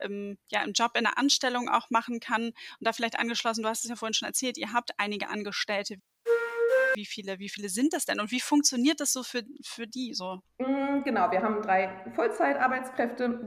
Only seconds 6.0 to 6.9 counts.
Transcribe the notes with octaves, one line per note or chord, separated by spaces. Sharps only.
A#4
C5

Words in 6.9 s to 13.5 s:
Wie viele, wie viele sind das denn? Und wie funktioniert das so für, für die so? Mm, genau, wir haben drei Vollzeitarbeitskräfte.